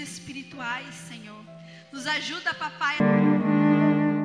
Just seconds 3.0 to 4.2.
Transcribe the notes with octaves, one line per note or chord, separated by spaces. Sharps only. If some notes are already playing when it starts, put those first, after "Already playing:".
Already playing: D3 G3 A#3 D4
D#3 G#3 D4